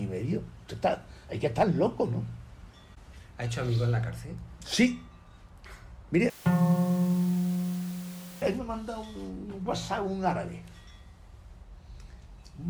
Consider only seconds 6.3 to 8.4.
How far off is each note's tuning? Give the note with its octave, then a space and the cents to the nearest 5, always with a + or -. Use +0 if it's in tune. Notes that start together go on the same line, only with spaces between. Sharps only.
F3 +40 C#6 -15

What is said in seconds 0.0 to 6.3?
y medio, usted está, hay que estar loco, ¿no? ¿Ha hecho amigos en la cárcel? Sí. Mire,